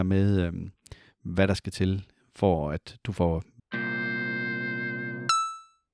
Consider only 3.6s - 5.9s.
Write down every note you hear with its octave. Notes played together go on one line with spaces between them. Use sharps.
C2 A#2 C5
E6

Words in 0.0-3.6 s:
med, øh, hvad der skal til, for at du får